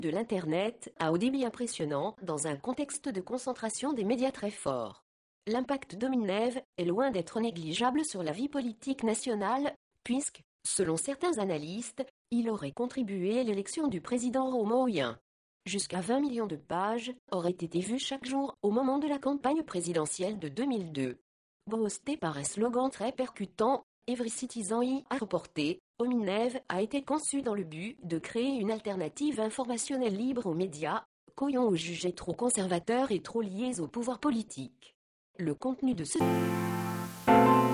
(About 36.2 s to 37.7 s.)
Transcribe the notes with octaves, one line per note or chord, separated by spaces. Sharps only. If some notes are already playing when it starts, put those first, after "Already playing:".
Already playing: A2 F3 A3 C4 G5
B2 A3 C4 F5 A5
A5 C6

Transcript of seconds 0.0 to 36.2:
de l'Internet à haut débit impressionnant dans un contexte de concentration des médias très fort. L'impact d'Ominev est loin d'être négligeable sur la vie politique nationale, puisque, selon certains analystes, il aurait contribué à l'élection du président Romoyen. Jusqu'à 20 millions de pages auraient été vues chaque jour au moment de la campagne présidentielle de 2002. Boosté par un slogan très percutant, Every Citizen y a reporté, A été conçu dans le but de créer une alternative informationnelle libre aux médias, qu'Oyon ou jugés trop conservateurs et trop liés au pouvoir politique. Le contenu de ce